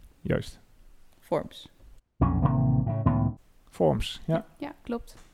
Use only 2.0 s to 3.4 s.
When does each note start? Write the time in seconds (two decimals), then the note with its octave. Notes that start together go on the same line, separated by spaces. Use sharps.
2.21 B1 F2 A#2 C#4
2.42 A1 C3 D#3 A#3
2.86 A2 C#3
3.05 C#2 A2 D#3 B3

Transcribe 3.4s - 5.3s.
Forms, ja. Ja, klopt.